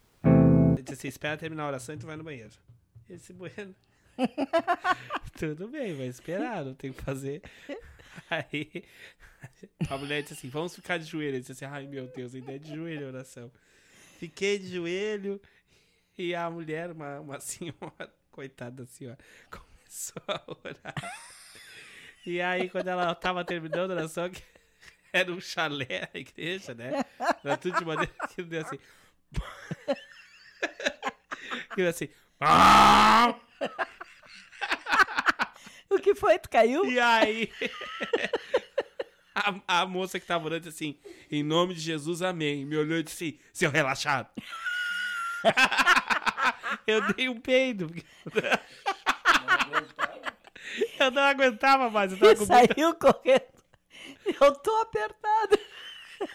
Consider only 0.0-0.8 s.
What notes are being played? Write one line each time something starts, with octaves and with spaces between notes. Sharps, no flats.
E2 C3 E3 A3 C4